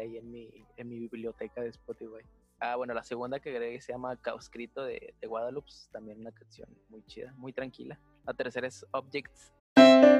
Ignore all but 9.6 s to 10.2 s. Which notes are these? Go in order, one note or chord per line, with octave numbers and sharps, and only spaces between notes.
C4 E5
D4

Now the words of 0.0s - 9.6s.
ahí en mi, en mi biblioteca de Spotify. Ah, bueno, la segunda que agregué se llama Caoscrito de, de Guadalupe, también una canción muy chida, muy tranquila. La tercera es Objects,